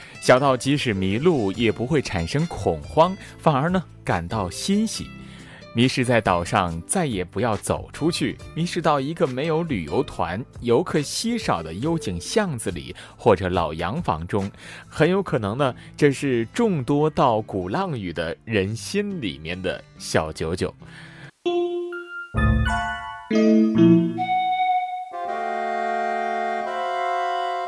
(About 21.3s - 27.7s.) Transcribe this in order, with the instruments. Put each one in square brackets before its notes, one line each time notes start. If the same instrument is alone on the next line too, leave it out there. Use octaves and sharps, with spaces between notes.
[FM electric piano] F4
F6
G#1 C#2 A2 D#6 A6
F5 A5 B5 C#6 F#6
A3 E4 D#5
A#2 F3 E4
[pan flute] F#5
[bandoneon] F4 G4 C5 F5
A3 F#4 D#5 F5 G5
F#4 C5 E5 F5 B5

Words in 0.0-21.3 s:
小到即使迷路也不会产生恐慌，反而呢感到欣喜。迷失在岛上，再也不要走出去。迷失到一个没有旅游团、游客稀少的幽静巷子里，或者老洋房中，很有可能呢，这是众多到鼓浪屿的人心里面的小九九。